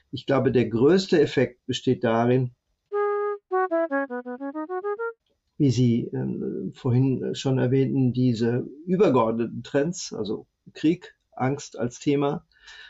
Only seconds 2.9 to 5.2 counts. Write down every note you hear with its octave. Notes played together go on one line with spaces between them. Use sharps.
G#4
F#4
E4
C#4
B3
B3
C#4
D#4
F#4
G#4
A#4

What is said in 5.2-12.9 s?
wie Sie äh, vorhin schon erwähnten, diese übergeordneten Trends, also Krieg, Angst als Thema